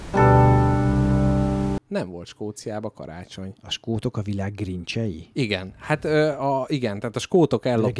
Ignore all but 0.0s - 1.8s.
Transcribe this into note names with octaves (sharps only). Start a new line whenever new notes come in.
D2 B2 G3 D4 A4
C2